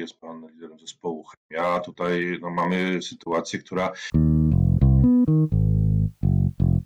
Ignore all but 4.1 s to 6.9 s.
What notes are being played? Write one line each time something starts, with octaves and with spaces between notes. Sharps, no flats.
D#2
F1
C2
B3
D#3
G#1
F#1
F1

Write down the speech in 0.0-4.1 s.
Jest pan liderem zespołu Chemia. Tutaj no, mamy sytuację, która